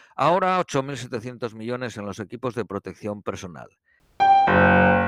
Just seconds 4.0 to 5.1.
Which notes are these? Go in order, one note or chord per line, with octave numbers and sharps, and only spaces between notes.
G5
F#1